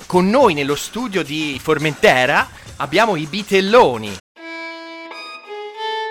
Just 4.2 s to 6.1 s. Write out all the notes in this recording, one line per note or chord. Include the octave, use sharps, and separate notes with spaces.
E4
D#6
G#4
A4